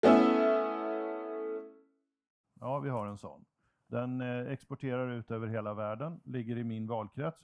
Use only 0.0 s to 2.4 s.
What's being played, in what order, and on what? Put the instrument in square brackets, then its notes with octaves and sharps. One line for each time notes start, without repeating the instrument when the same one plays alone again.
[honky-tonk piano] A3 B3 C#4 E4 E5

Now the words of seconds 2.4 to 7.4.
Ja, vi har en sån. Den eh, exporterar ut över hela världen, ligger i min valkrets.